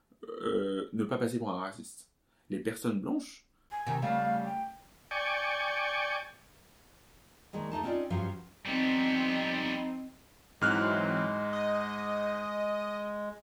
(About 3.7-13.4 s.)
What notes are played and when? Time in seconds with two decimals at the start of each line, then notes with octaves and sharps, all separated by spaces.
3.72 G#5
3.87 C3 D#3
4.02 C#3 G3 A3 F5
4.45 G5
5.11 D5 G5 G#5 C#6
7.53 D2 D#3 G#3 A#3
7.71 D2 A3 D#4 A5
7.83 C4 C#4 D#4 F4 D5
8.10 G2 F3 F#3 C#4 C5
8.66 F3 G3 B3 C4 D#4
10.61 G#2 E3 F#3 G#3 C4 F6 F#6
11.53 D#5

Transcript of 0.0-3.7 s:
euh, ne pas passer pour un raciste. Les personnes blanches